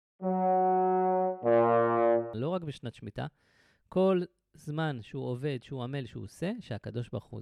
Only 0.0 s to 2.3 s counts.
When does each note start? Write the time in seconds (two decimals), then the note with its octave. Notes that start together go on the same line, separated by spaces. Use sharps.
0.23 F#3
1.44 A#2